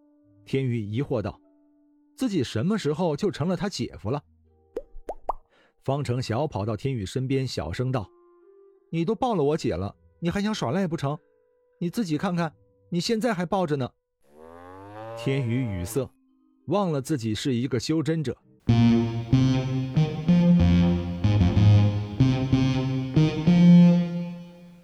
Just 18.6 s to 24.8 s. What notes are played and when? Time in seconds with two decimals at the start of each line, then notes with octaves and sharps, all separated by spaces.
18.69 A#2
19.33 C3
19.96 D#3
20.28 F3
20.60 F2
21.24 G#2
21.40 F2
21.56 G#2
22.20 C3
22.52 C3
23.16 D#3
23.47 F3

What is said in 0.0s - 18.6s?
天宇疑惑道：“自己什么时候就成了他姐夫了？”方程小跑到天宇身边，小声道：“你都抱了我姐了，你还想耍赖不成？你自己看看，你现在还抱着呢。”天宇语塞，忘了自己是一个修真者，